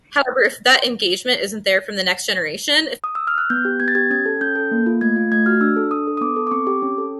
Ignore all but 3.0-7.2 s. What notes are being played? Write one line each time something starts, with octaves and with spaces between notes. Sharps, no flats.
D#6
E6
F6
F#6
B3 G6
G4
B3 G#6
A6
G4 G#6
C#4 G#6
A4
C#4 G6
A4
A#3
F4
A3 G#6
F4
A3 G#6
F#4 F6
D4 E6
A4
D4 D#6
A4
D#6
B3 D6
A4
D6
C4 C#6
G4 D6
C#4
A4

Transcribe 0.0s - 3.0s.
However, if that engagement isn't there from the next generation, if